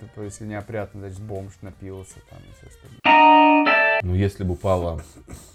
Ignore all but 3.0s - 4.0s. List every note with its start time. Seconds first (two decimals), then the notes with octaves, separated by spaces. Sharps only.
3.06 D4 D#5 F#5 A#5
3.66 A4 D5 E5 G5 A5